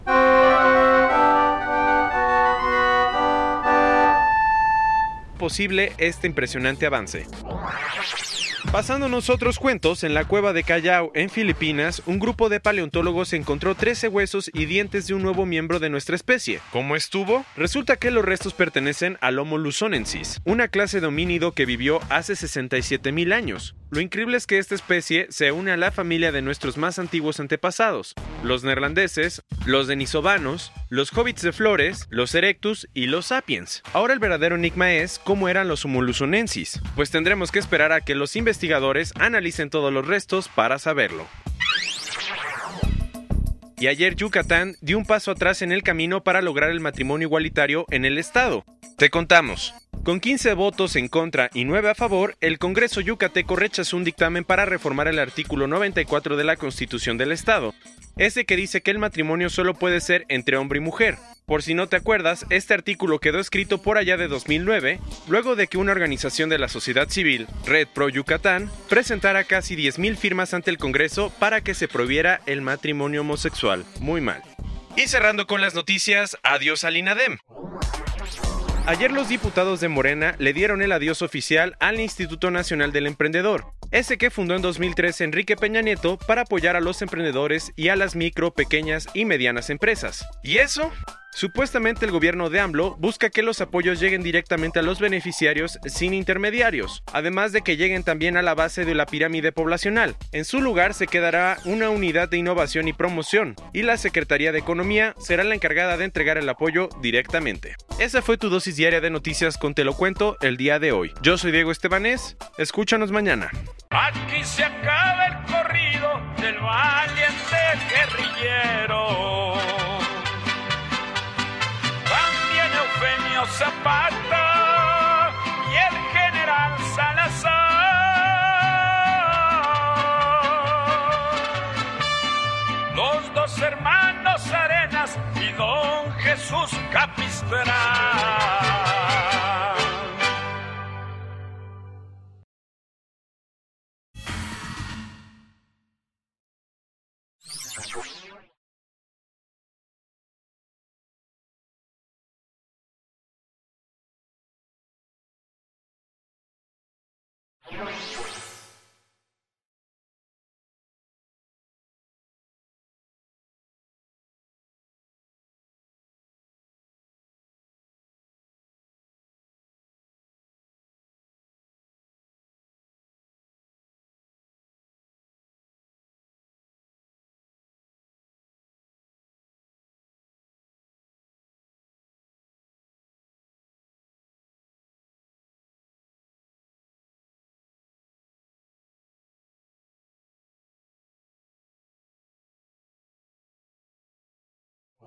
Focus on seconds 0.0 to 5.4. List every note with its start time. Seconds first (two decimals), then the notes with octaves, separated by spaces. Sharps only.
0.07 C4 F#4 G5
0.33 C5
0.42 D5
0.49 E5
0.58 C4 F#4 F#5
0.75 E5
0.92 F#5
1.08 B3 D4 G4 E5
1.35 D5
1.59 B3 D4 G4 F#5
1.72 G5
1.86 F#5
2.10 B3 F#4 A5
2.27 A5
2.45 B5
2.59 B3 F#4 C6
2.71 B5
3.12 B3 D4 G4
3.63 B3 D4 G4 A5